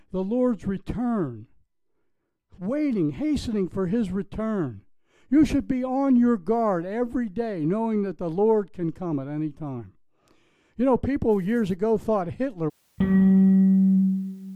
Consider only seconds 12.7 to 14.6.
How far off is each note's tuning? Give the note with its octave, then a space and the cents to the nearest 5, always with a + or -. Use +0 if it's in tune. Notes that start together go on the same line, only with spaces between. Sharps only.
G3 -40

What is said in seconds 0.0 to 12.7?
the Lord's return, waiting, hastening for his return. You should be on your guard every day, knowing that the Lord can come at any time. You know, people years ago thought Hitler